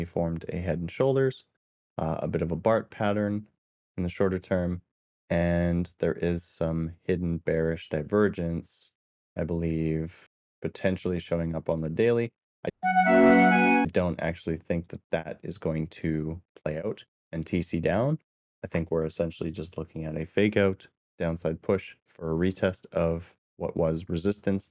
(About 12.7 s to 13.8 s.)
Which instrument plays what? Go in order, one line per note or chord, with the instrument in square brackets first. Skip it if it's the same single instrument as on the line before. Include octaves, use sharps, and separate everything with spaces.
[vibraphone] F#3 [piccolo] F#5
[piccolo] F#5
[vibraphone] A#3 C#4 F#4 B4 [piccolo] E5
[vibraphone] F#3 [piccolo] F#5
[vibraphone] A#3 C#4 F#4 B4 [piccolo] G#5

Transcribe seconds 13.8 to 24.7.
don't actually think that that is going to play out and TC down. I think we're essentially just looking at a fake out downside push for a retest of what was resistance,